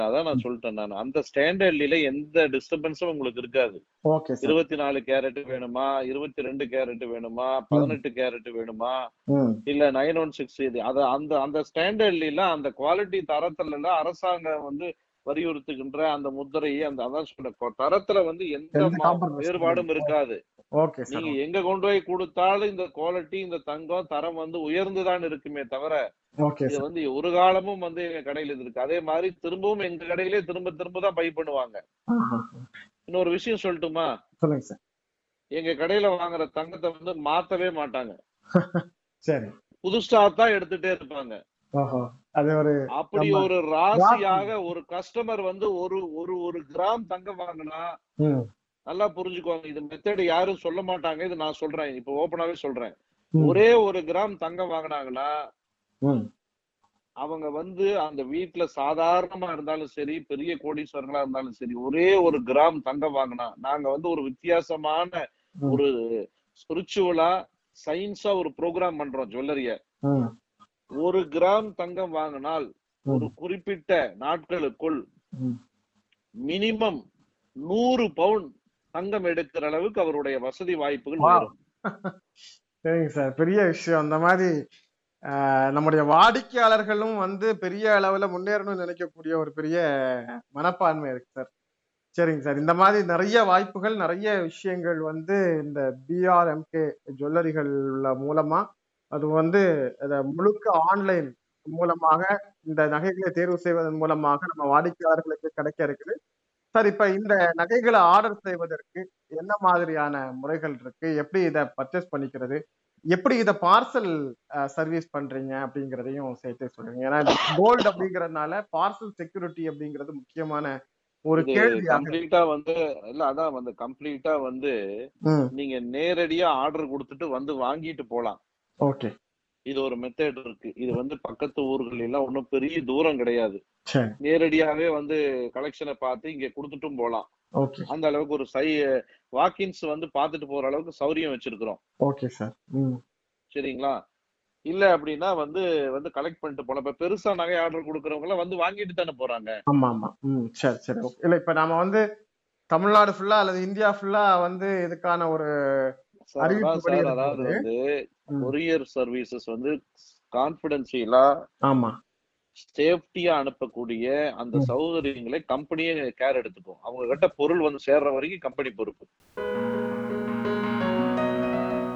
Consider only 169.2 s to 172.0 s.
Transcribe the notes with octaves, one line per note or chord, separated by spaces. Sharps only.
G#3 B4
A#2
G#3
A#2
G#3
A#2
G#3
A#2
F#3 C#5
B2
F#3 D#5
B2
D#5
F#3 E5
B2 D#5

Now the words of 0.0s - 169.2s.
அதான் நான் சொல்லிட்டேன் நான். அந்த ஸ்டாண்டர்ட்ல எந்த டிஸ்டர்பன்ஸும் உங்களுக்கு இருக்காது. ஓகே இருபத்தி நாலு கேரட் வேணுமா? இருபத்தி ரெண்டு கேரட் வேணுமா? பதினெட்டு கேரட் வேணுமா? இல்ல நைன் ஒன் சிக்ஸ் இது. அத அந்த அந்த ஸ்டாண்டர்ட்ல அந்த குவாலிட்டி தரத்துல அரசாங்கம் வந்து வலியுறுத்துகின்ற அந்த முத்திரையை அந்த அதான் சொல்ற தரத்துல வந்து எந்த வேறுபாடும். இருக்காது. ஓகே நீங்க எங்க கொண்டு போய் கொடுத்தாலும் இந்த குவாலிட்டி இந்த தங்கம் தரம் வந்து உயர்ந்துதான் இருக்குமே தவிர இது வந்து ஒரு காலமும் வந்து எங்க கடையில இது இருக்கு. அதே மாதிரி திரும்பவும் எங்க கடையிலே திரும்ப திரும்ப தான் பை பண்ணுவாங்க. இன்னொரு விஷயம் சொல்லட்டுமா? சொல்லுங்க சார். எங்க கடையில வாங்குற தங்கத்தை வந்து மாத்தவே மாட்டாங்க. சரி. புதுசா தான் எடுத்துட்டே இருப்பாங்க. அப்படி ஒரு ராசியாக ஒரு கஸ்டமர் வந்து ஒரு ஒரு ஒரு கிராம் தங்கம் வாங்கினா நல்லா புரிஞ்சுக்கோங்க. இது மெத்தட் யாரும் சொல்ல மாட்டாங்க. இது நான் சொல்றேன். இப்ப ஓப்பனாவே சொல்றேன். ஒரே ஒரு கிராம் தங்கம் வாங்கினாங்கன்னா அவங்க வந்து அந்த வீட்டுல சாதாரணமா இருந்தாலும் சரி பெரிய கோடீஸ்வரங்களா இருந்தாலும் சரி ஒரே ஒரு கிராம் தங்கம் வாங்கினா நாங்க வந்து ஒரு வித்தியாசமான. ஒரு ஸ்பிரிச்சுவலா சயின்ஸா ஒரு ப்ரோக்ராம் பண்றோம் ஜுவல்லரிய ஒரு கிராம் தங்கம் வாங்கினால் ஒரு குறிப்பிட்ட நாட்களுக்குள். மினிமம் நூறு பவுன் தங்கம் எடுக்கிற அளவுக்கு அவருடைய வசதி வாய்ப்புகள் சரிங்க சார். பெரிய விஷயம். அந்த மாதிரி நம்முடைய வாடிக்கையாளர்களும் வந்து பெரிய அளவுல முன்னேறணும்னு நினைக்கக்கூடிய ஒரு பெரிய மனப்பான்மை இருக்கு சார். சரிங்க சார். இந்த மாதிரி நிறைய வாய்ப்புகள் நிறைய விஷயங்கள் வந்து இந்த பிஆர்எம்கே ஜுவல்லரிகள் மூலமா அது வந்து அத முழுக்க ஆன்லைன் மூலமாக இந்த நகைகளை தேர்வு செய்வதன் மூலமாக நம்ம வாடிக்கையாளர்களுக்கு கிடைக்க இருக்குது. சார் இப்ப இந்த நகைகளை ஆர்டர் செய்வதற்கு என்ன மாதிரியான முறைகள் இருக்கு? எப்படி இதை பர்ச்சேஸ் பண்ணிக்கிறது? எப்படி இதை பார்சல் சர்வீஸ் பண்றீங்க? அப்படிங்கிறதையும் சேர்த்து சொல்லுங்க. ஏன்னா கோல்டு அப்படிங்கறதுனால பார்சல் செக்யூரிட்டி அப்படிங்கிறது முக்கியமான ஒரு கேள்வியாக கம்ப்ளீட்டா வந்து இல்ல அதான் வந்து கம்ப்ளீட்டா வந்து நீங்க நேரடியா ஆர்டர் கொடுத்துட்டு வந்து வாங்கிட்டு போலாம். ஓகே. இது ஒரு மெத்தட் இருக்கு. இது வந்து பக்கத்து ஊர்கள் எல்லாம் ஒன்றும் பெரிய தூரம் கிடையாது. நேரடியாவே வந்து கலெக்ஷனை பார்த்து இங்க கொடுத்துட்டும் போலாம். அந்த அளவுக்கு ஒரு சை வாக்கின்ஸ் வந்து பார்த்துட்டு போற அளவுக்கு சௌரியம் வச்சிருக்கிறோம். Okay sir. சரிங்களா? இல்ல அப்படின்னா வந்து வந்து கலெக்ட் பண்ணிட்டு போலாம். இப்ப பெருசா நகை ஆர்டர் கொடுக்கறவங்க எல்லாம் வந்து வாங்கிட்டு தானே போறாங்க. ஆமா ஆமா. ம் சரி சரி. இல்ல இப்ப நாம வந்து தமிழ்நாடு ஃபுல்லா அல்லது இந்தியா ஃபுல்லா வந்து இதுக்கான ஒரு சார் அதாவது வந்து கொரியர் சர்வீசஸ் வந்து கான்பிடென்சியலா ஆமா. சேஃப்டியா அனுப்பக்கூடிய அந்த. சௌகரியங்களை கம்பெனியே கேர் எடுத்துக்கும். அவங்க கிட்ட பொருள் வந்து சேர்ற வரைக்கும் கம்பெனி பொறுப்பு.